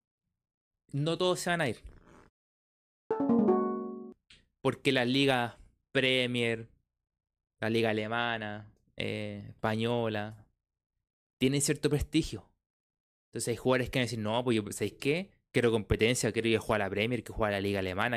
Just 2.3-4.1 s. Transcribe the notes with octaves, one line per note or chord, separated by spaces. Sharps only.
A4
C#4
A#3
G#3
F#4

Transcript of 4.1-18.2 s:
porque la liga Premier, la liga alemana, eh, española, tienen cierto prestigio. Entonces hay jugadores que van a decir, no, pues yo, ¿sabéis qué? Quiero competencia, quiero ir a jugar a la Premier, quiero jugar a la liga alemana,